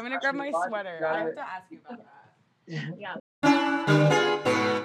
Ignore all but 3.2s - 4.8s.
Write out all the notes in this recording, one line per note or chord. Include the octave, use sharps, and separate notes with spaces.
C#4 D4 E4
D3 G3
B3 F4 G#4
G#2 B2 B3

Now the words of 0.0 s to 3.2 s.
gonna grab my sweater. I have to ask you about that. Yeah,